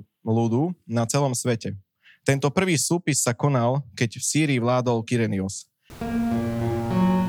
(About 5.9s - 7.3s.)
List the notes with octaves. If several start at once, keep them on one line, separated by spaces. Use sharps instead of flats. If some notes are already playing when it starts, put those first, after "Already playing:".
A#3
A#2
A#2
F#3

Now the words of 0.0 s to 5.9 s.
ľudu na celom svete. Tento prvý súpis sa konal, keď v Sýrii vládol Kyrenios.